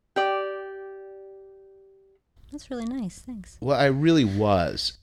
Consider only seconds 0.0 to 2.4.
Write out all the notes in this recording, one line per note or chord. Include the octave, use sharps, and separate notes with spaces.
G4 D5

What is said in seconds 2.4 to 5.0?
That's really nice. Thanks. Well, I really was.